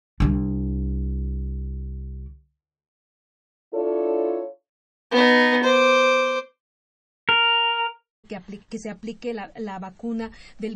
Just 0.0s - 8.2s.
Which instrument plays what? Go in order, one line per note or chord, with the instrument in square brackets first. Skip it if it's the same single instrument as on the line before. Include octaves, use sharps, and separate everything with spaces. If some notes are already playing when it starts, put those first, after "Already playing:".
[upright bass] C2 D4
[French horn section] D4 E4 F4 A4 C#5
[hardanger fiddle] B3 D#4
C5 D6
[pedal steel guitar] A#4